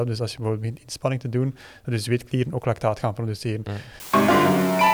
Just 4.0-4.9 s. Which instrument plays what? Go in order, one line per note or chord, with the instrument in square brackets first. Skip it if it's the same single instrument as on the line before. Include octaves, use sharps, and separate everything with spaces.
[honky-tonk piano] G#2 C3 G3 C#6
G2 D3 F4
F#2
A5 B5 D7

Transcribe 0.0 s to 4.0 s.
Dus als je bijvoorbeeld begint inspanning te doen, dat de zweetklieren ook lactaat gaan produceren.